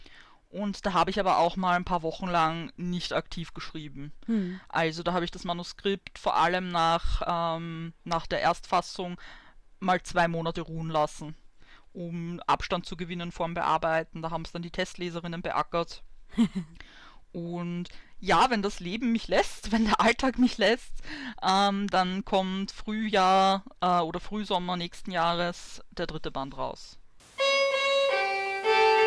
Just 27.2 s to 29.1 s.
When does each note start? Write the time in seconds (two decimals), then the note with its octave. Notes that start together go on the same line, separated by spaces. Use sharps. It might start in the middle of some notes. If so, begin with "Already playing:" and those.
27.39 C#5
27.72 C#5
28.11 G4
28.64 G4 A4